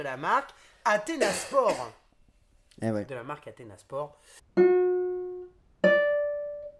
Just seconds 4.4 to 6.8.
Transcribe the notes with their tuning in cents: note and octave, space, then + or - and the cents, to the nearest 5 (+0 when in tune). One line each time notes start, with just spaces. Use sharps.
F#4 -35
D5 -5